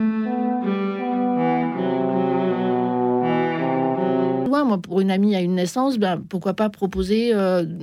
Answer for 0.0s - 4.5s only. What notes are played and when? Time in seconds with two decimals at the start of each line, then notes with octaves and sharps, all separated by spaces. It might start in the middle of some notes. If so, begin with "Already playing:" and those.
Already playing: A3
0.26 B3
0.63 G3
1.00 B3
1.37 E3
1.75 C3 F#3
2.11 F#3
2.49 B2
3.22 E3
3.59 C3
3.96 C3 F#3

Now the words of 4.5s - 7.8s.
loin. Moi, pour une amie à une naissance, ben, pourquoi pas proposer euh,